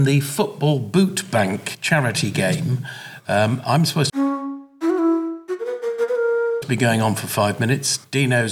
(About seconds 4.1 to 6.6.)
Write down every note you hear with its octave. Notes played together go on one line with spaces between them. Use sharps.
C#4
E4
F#4
E4
F#4
A#4
B4
A#4
A#4
B4
A#4